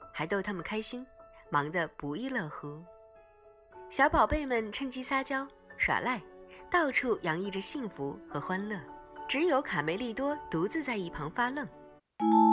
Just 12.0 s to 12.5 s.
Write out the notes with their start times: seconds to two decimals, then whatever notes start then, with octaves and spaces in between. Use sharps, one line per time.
12.20 A3 E4 G#5
12.32 A5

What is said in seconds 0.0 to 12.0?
还逗他们开心，忙得不亦乐乎。小宝贝们趁机撒娇耍赖，到处洋溢着幸福和欢乐。只有卡梅利多独自在一旁发愣，